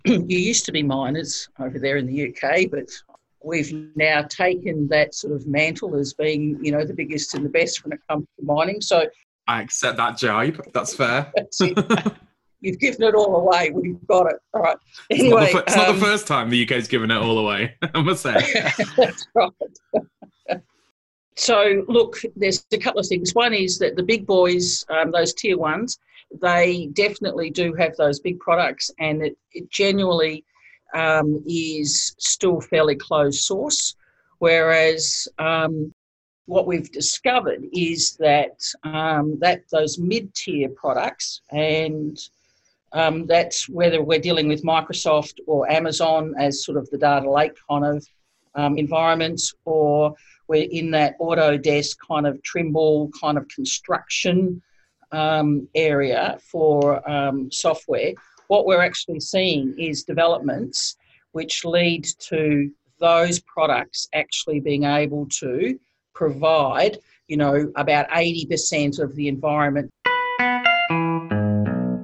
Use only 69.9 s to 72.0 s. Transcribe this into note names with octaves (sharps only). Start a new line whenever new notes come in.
B4
B3
F5
E3
G#2
B1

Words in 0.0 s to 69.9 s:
you used to be miners over there in the UK, but we've now taken that sort of mantle as being, you know, the biggest and the best when it comes to mining. So I accept that jibe. That's fair. You've given it all away. We've got it. All right. Anyway, it's not the, it's um, the first time the UK's given it all away. I must say. that's right. So, look, there's a couple of things. One is that the big boys, um, those tier ones, they definitely do have those big products, and it, it genuinely um, is still fairly closed source. Whereas um, what we've discovered is that um, that those mid-tier products, and um, that's whether we're dealing with Microsoft or Amazon as sort of the data lake kind of um, environments, or we're in that Autodesk kind of Trimble kind of construction um, area for software. What we're actually seeing is developments which lead to those products actually being able to provide, you know, about 80% of the environment